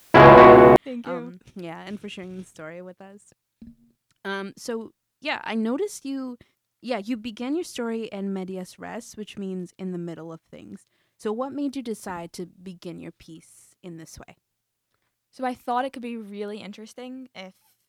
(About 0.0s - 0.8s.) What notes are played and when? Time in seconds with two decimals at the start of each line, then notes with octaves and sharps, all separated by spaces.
0.14 C#2 B2 G#3 E4
0.38 F#4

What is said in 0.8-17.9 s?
Thank you. Um, yeah, and for sharing the story with us. Um, so yeah, I noticed you. Yeah, you began your story in medias res, which means in the middle of things. So, what made you decide to begin your piece in this way? So I thought it could be really interesting if